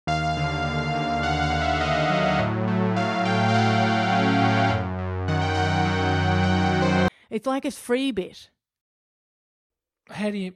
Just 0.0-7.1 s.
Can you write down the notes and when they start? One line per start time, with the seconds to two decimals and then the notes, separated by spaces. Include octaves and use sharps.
0.07 D#2 F5
0.37 D3
0.65 D#2
0.94 D#2
1.23 D#2 F#5
1.42 F5
1.52 D3
1.62 E5
1.81 D#2 D#5
2.10 F#3
2.39 A2
2.68 A3
2.96 F#3 F5
3.25 F#3 G5
3.49 F5
3.54 F#3 F#5
3.83 A2
4.12 C#4
4.42 A2
4.70 F#2
4.99 F#2
5.28 D#3 F#5
5.42 G5
5.55 F#2 F#5
5.85 F#3
6.15 D#3
6.43 F#3 G5
6.62 F#5
6.72 D#3
6.82 C5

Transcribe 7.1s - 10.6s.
it's like a free bit. How do you?